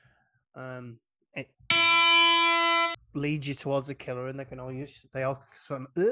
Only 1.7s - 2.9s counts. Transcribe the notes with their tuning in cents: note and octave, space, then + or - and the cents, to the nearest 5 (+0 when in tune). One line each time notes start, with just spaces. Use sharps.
E4 +35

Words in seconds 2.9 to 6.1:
leads you towards the killer, and they can all use they all some